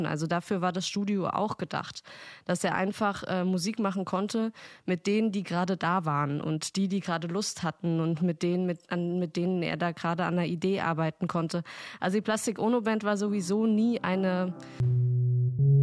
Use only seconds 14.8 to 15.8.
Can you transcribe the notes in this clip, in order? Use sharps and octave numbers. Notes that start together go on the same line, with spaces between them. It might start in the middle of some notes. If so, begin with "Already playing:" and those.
Already playing: B2
C#3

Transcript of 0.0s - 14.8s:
Also dafür war das Studio auch gedacht, dass er einfach äh, Musik machen konnte mit denen, die gerade da waren und die, die gerade Lust hatten und mit denen, mit, an, mit denen er da gerade an einer Idee arbeiten konnte. Also die Plastik Ono Band war sowieso nie eine